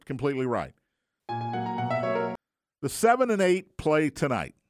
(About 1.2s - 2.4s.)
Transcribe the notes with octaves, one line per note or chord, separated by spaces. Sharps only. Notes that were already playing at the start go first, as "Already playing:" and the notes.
A#2 G#5
G#5
F#3 A#3 F#5
A#5
B2 F#5
E5
F#3 A#3 C#5
A#4